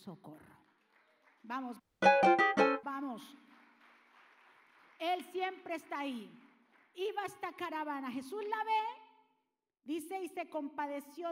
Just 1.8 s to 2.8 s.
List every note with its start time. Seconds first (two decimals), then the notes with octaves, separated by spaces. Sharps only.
2.02 B4 C#5 G#5
2.23 F4 C5 G5
2.39 G4 G#4
2.57 C#4 A4 C5 G#5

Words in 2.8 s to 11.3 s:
vamos. Él siempre está ahí. Iba esta caravana. Jesús la ve, dice, y se compadeció